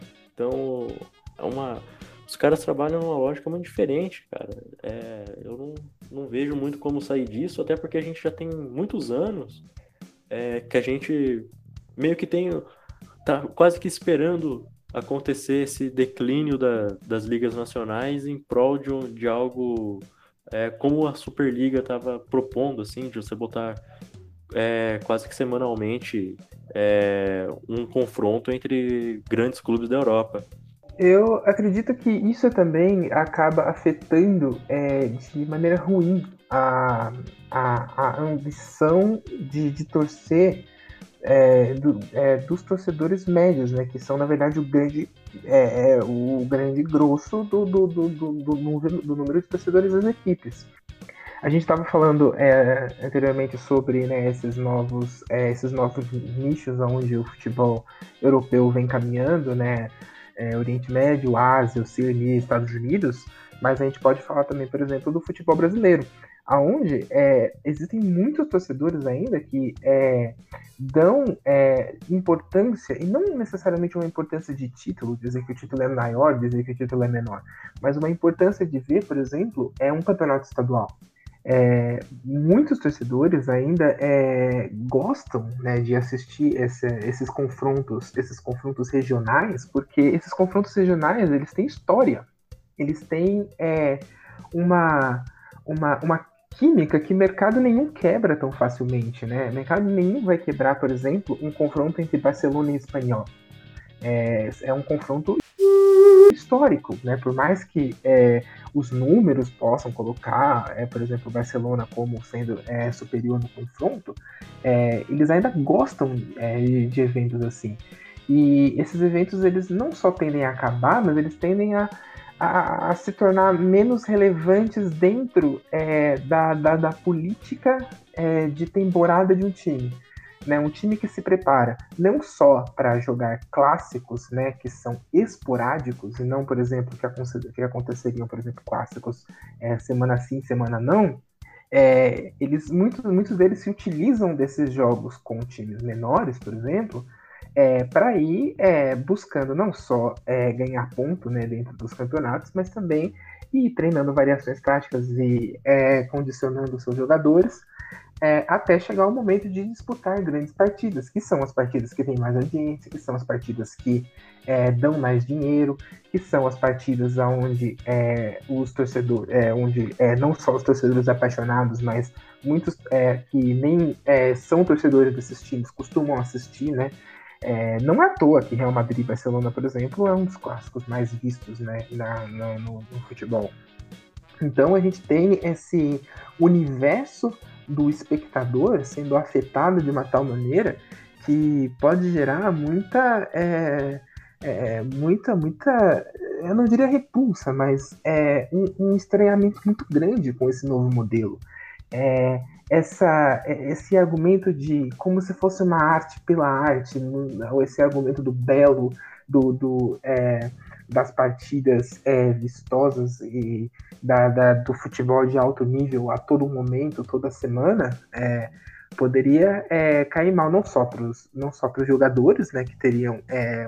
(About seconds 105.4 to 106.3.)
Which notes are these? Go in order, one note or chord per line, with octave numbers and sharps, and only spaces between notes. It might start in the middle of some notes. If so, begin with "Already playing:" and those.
G4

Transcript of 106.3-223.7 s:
histórico, né? Por mais que é, os números possam colocar, é, por exemplo, o Barcelona como sendo é, superior no confronto, é, eles ainda gostam é, de eventos assim. E esses eventos eles não só tendem a acabar, mas eles tendem a a, a se tornar menos relevantes dentro da, da, da, política de temporada de um time. Né, um time que se prepara não só para jogar clássicos, né, que são esporádicos, e não, por exemplo, que, que aconteceriam, por exemplo, clássicos é, semana sim, semana não, é, eles muitos, muitos deles se utilizam desses jogos com times menores, por exemplo, é, para ir é, buscando não só é, ganhar ponto né, dentro dos campeonatos, mas também ir treinando variações táticas e é, condicionando seus jogadores é, até chegar o momento de disputar grandes partidas, que são as partidas que têm mais audiência, que são as partidas que é, dão mais dinheiro, que são as partidas onde os torcedores, onde não só os torcedores apaixonados, mas muitos que nem são torcedores desses times costumam assistir, né? É, não é à toa que Real Madrid e Barcelona, por exemplo, é um dos clássicos mais vistos né, na, na no, no futebol. Então a gente tem esse universo do espectador sendo afetado de uma tal maneira que pode gerar muita, é, é, muita, muita, eu não diria repulsa, mas é um, um estranhamento muito grande com esse novo modelo. É, essa, esse argumento de como se fosse uma arte pela arte, ou esse argumento do belo, do, do é, das partidas é, vistosas e da, da, do futebol de alto nível a todo momento, toda semana, é, poderia é, cair mal não só para os não só para os jogadores, né, que teriam é,